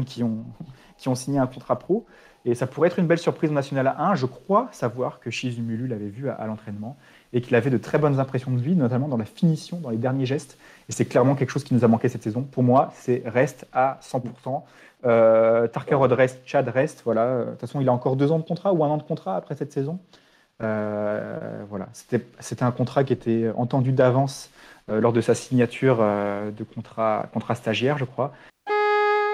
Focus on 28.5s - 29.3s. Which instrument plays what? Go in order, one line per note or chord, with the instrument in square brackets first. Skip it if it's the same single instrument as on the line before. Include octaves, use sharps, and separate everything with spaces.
[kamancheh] G#4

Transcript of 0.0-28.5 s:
qui ont, qui ont signé un contrat pro. Et ça pourrait être une belle surprise au National 1. Je crois savoir que Shizumulu l'avait vu à, à l'entraînement et qu'il avait de très bonnes impressions de lui, notamment dans la finition, dans les derniers gestes. Et c'est clairement quelque chose qui nous a manqué cette saison. Pour moi, c'est reste à 100%. Euh, Tarkarod reste, Chad reste. Voilà. De toute façon, il a encore deux ans de contrat ou un an de contrat après cette saison. Euh, voilà. C'était c'était un contrat qui était entendu d'avance euh, lors de sa signature euh, de contrat, contrat stagiaire, je crois,